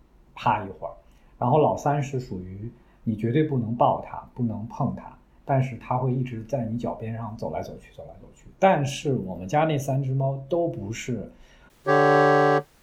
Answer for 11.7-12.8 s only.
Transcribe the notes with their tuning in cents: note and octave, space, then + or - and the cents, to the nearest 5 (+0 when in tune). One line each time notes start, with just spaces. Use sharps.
D3 +0 G4 +0 C#5 +0